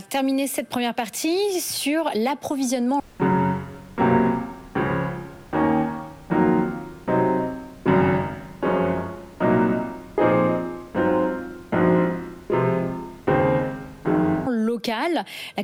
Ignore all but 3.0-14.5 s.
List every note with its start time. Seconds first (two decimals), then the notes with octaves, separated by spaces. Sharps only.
3.20 F#2 C#3 F#3
3.98 C#2 C3 F#3 A#3
4.75 C#2 C#3 F3
5.53 D#2 D#3 A#3 C#4
6.30 F2 D#3 F#3 A#3 F4
7.08 C3 F#3 C4 D#4
7.85 G#1 F#2 C#3 G#3
8.63 F#1 F#2 F3 G#3 C#4
9.40 C2 A#2 F#3 A#3 D#4
10.18 A#2 F3 C4 D#4 G#4
10.95 G#2 F#3 C4 F4
11.72 A#1 G#2 F3 C4 F#4
12.50 C3 F3 G#3
13.27 D#2 C#3 G#3 C4
14.05 F#1 F2 D#3 G#3